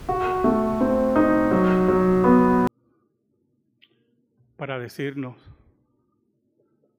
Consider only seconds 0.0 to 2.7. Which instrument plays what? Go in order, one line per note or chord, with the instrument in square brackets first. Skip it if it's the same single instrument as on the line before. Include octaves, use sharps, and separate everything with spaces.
[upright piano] F#4
A3
C4
D#4
F#3
F#3
B3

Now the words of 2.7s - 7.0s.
para decirnos,